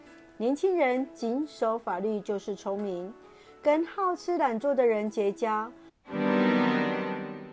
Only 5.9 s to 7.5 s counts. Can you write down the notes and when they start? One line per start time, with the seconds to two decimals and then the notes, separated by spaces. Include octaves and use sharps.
6.09 D#3 F#3 G3 B3 C4 D4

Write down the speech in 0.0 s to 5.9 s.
年轻人谨守法律就是聪明，跟好吃懒做的人结交，